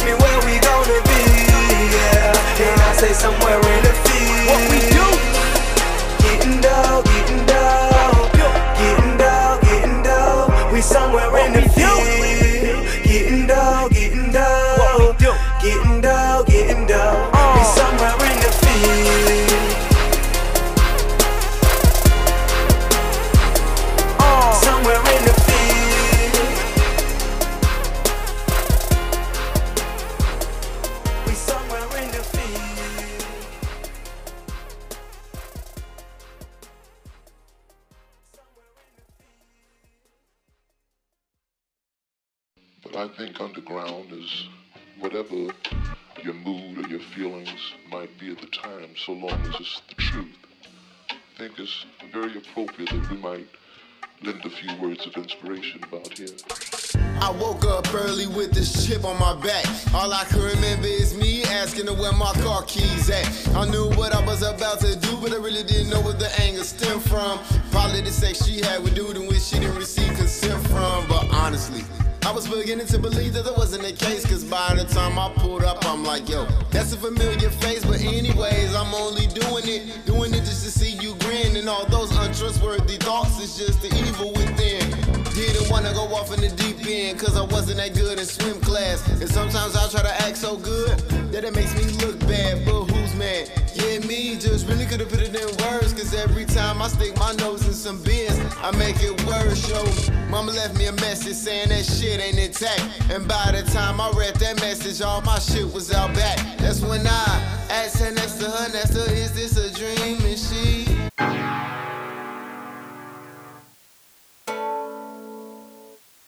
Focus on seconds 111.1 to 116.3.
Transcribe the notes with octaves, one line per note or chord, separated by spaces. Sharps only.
G#2 B2 D3 G#5 G6 C7
A3 C#4 B4 D5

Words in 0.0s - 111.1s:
me where we gonna be. Yeah, and I say somewhere in the field. Somewhere underground is whatever your mood or your feelings might be at the time, so long as it's the truth. I think it's very appropriate that we might lend a few words of inspiration about here. I woke up early with this chip on my back. All I can remember is me asking her where my car keys at. I knew what I was about to do, but I really didn't know where the anger stemmed from. Probably the sex she had with dude in which she didn't receive consent from. But honestly, I was beginning to believe that that wasn't the case, cause by the time I pulled up, I'm like, yo, that's a familiar face, but anyways, I'm only doing it, doing it just to see you grin, and all those untrustworthy thoughts is just the evil within. Didn't wanna go off in the deep end, cause I wasn't that good in swim class, and sometimes I try to act so good that it makes me look bad, mad? Just really could've put it in words, cause every time I stick my nose in some bins, I make it worse, yo. Mama left me a message saying that shit ain't intact. And by the time I read that message, all my shit was out back. That's when I asked her next to her, next to her, is this a dream? And she